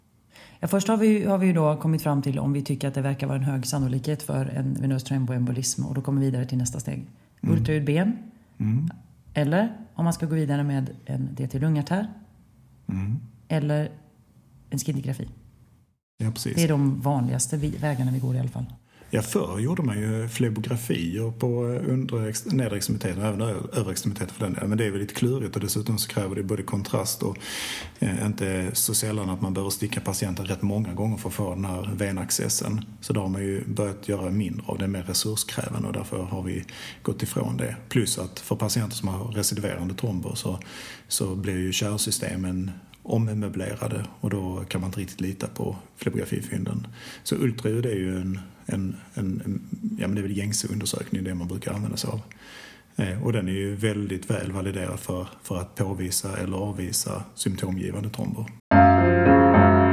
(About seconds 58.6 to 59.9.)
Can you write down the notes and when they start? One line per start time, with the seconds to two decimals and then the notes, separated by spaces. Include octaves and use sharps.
58.71 F#2 F5
58.98 F3
59.25 C#3
59.54 F#2